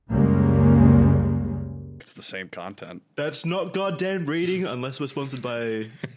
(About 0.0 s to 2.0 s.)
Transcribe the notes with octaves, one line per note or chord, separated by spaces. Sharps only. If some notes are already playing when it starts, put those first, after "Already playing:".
C#2 F#2 G3 G#3 A#3 C#4